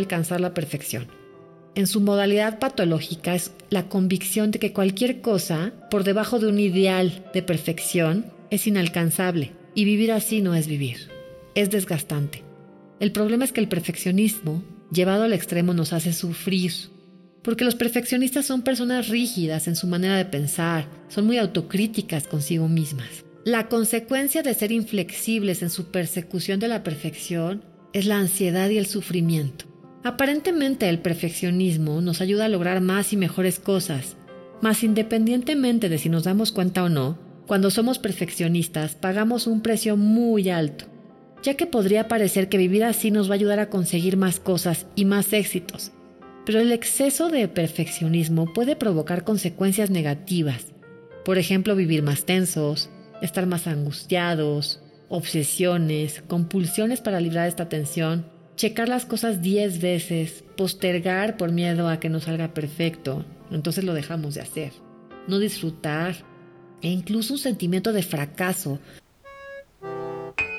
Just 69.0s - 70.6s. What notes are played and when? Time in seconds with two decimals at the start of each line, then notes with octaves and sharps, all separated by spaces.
69.25 C#5
69.82 C3 E3 G4
70.38 F#2 A4 F#6 D#7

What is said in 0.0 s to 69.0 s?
alcanzar la perfección en su modalidad patológica es la convicción de que cualquier cosa por debajo de un ideal de perfección es inalcanzable y vivir así no es vivir. Es desgastante. El problema es que el perfeccionismo, llevado al extremo, nos hace sufrir. Porque los perfeccionistas son personas rígidas en su manera de pensar, son muy autocríticas consigo mismas. La consecuencia de ser inflexibles en su persecución de la perfección es la ansiedad y el sufrimiento. Aparentemente el perfeccionismo nos ayuda a lograr más y mejores cosas, mas independientemente de si nos damos cuenta o no, cuando somos perfeccionistas pagamos un precio muy alto, ya que podría parecer que vivir así nos va a ayudar a conseguir más cosas y más éxitos, pero el exceso de perfeccionismo puede provocar consecuencias negativas, por ejemplo vivir más tensos, estar más angustiados, obsesiones, compulsiones para librar esta tensión, checar las cosas 10 veces, postergar por miedo a que no salga perfecto, entonces lo dejamos de hacer. No disfrutar e incluso un sentimiento de fracaso,